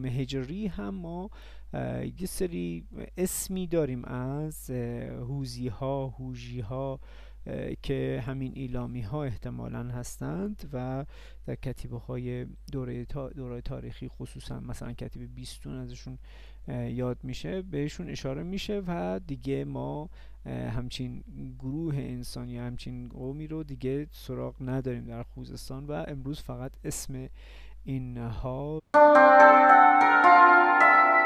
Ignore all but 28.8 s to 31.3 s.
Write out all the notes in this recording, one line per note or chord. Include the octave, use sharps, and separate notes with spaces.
D4
C4
A4
F#5
A#4
F4
E5